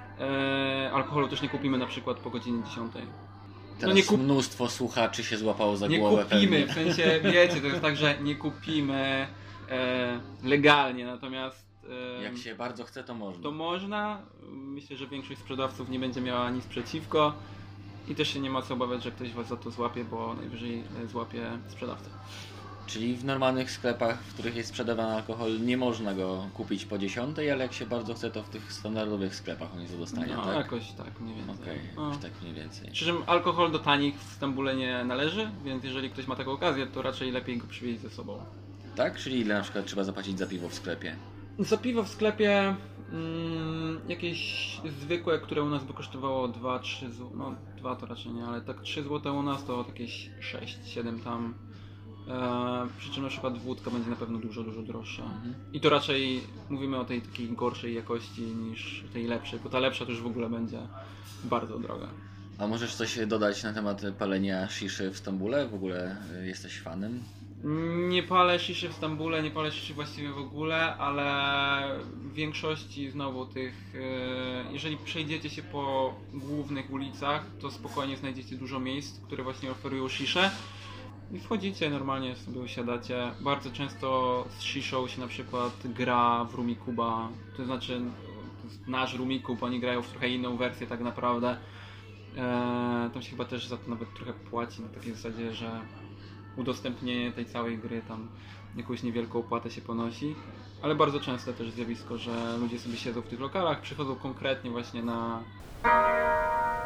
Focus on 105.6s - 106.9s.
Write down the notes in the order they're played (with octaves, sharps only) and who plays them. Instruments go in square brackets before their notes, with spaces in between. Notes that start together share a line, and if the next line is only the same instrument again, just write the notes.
[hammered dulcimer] A#3 A#4 B4 D#5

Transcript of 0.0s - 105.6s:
e, alkoholu też nie kupimy na przykład po godzinie 10. Teraz nie kup- mnóstwo słuchaczy się złapało za Nie głowę kupimy, pewnie. w sensie, wiecie, to jest tak, że nie kupimy e, legalnie, natomiast e, Jak się bardzo chce, to można. to można. Myślę, że większość sprzedawców nie będzie miała nic przeciwko. I też się nie ma co obawiać, że ktoś was za to złapie, bo najwyżej e, złapie sprzedawcę. Czyli w normalnych sklepach, w których jest sprzedawany alkohol, nie można go kupić po 10, ale jak się bardzo chce, to w tych standardowych sklepach on jest do dostania, no, tak? jakoś tak, mniej więcej. Okej, No. już tak mniej więcej. Przy czym alkohol do tanich w Stambule nie należy, więc jeżeli ktoś ma taką okazję, to raczej lepiej go przywieźć ze sobą. Tak? Czyli ile na przykład trzeba zapłacić za piwo w sklepie? Za piwo w sklepie mm, jakieś zwykłe, które u nas by kosztowało 2-3 zł, no 2 to raczej nie, ale tak 3 zł u nas to jakieś 6-7 tam. E, przy czym na przykład wódka będzie na pewno dużo, dużo droższa. Mhm. I to raczej mówimy o tej takiej gorszej jakości niż tej lepszej, bo ta lepsza już w ogóle będzie bardzo droga. A możesz coś dodać na temat palenia shiszy w Stambule? W ogóle y, jesteś fanem? Nie palę sziszy w Stambule, nie palę sziszy właściwie w ogóle, ale w większości znowu tych, e, jeżeli przejdziecie się po głównych ulicach, to spokojnie znajdziecie dużo miejsc, które właśnie oferują sziszę. I wchodzicie, normalnie sobie usiadacie. Bardzo często z sziszą się na przykład gra w Rumikuba, to znaczy nasz Rumikub, oni grają w trochę inną wersję tak naprawdę. E, tam się chyba też za to nawet trochę płaci na takiej zasadzie, że udostępnienie tej całej gry tam jakąś niewielką opłatę się ponosi. Ale bardzo częste też zjawisko, że ludzie sobie siedzą w tych lokalach, przychodzą konkretnie właśnie na